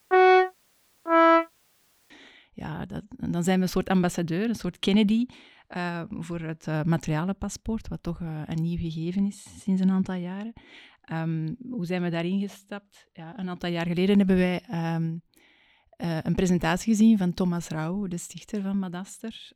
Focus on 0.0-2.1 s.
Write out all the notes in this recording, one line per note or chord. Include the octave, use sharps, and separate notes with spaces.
F#4
E4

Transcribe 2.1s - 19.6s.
ja, dat, dan zijn we een soort ambassadeur, een soort Kennedy uh, voor het uh, materialenpaspoort, wat toch uh, een nieuw gegeven is sinds een aantal jaren. Um, hoe zijn we daarin gestapt? Ja, een aantal jaar geleden hebben wij um, een presentatie gezien van Thomas Rauw, de stichter van Madaster.